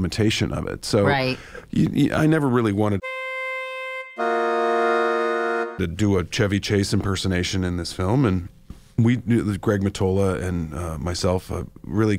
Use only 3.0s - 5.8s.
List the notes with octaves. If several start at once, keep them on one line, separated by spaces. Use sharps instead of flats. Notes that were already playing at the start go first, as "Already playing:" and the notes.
C5
A#3 F4 F#4 D#5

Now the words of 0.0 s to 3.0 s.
imitation of it. So, Right. you, you- I never really wanted